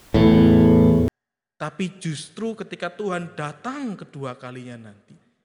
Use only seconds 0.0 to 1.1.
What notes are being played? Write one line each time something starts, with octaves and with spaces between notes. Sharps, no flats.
E2 A2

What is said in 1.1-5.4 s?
Tapi justru ketika Tuhan datang kedua kalinya nanti,